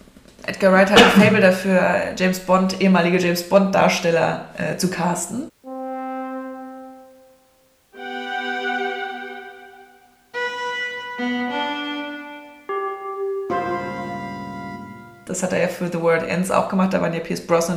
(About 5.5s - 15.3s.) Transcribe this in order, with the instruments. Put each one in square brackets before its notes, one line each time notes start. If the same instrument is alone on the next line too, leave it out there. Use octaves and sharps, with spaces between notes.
[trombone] C4
[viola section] B3 G4 F#5 G5
[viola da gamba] B4
B3
D4
[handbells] G4
[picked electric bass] C#2 G2 A#2 [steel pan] F4 C5 [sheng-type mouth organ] F5 B5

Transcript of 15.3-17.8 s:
Das hat er ja für The World Ends auch gemacht, da waren ja Pierce Brosnan